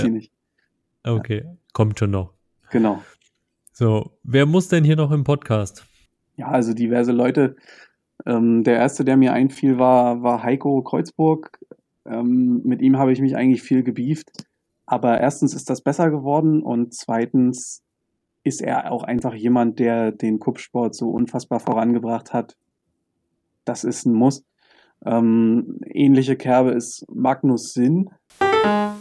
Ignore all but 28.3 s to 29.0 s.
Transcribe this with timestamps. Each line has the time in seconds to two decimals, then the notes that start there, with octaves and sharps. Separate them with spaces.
28.41 G4
28.52 A4
28.64 G#3